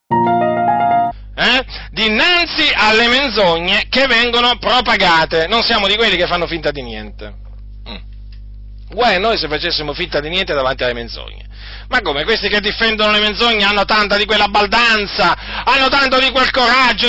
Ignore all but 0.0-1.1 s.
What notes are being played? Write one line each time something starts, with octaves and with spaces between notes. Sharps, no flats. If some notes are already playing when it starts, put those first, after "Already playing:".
A#2 F3 A#5
F5
D#5
F5
G#5
F5
F5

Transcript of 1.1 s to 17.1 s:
eh, dinanzi alle menzogne che vengono propagate. Non siamo di quelli che fanno finta di niente. Guai noi se facessimo finta di niente davanti alle menzogne. Ma come? Questi che difendono le menzogne hanno tanta di quella baldanza, hanno tanto di quel coraggio,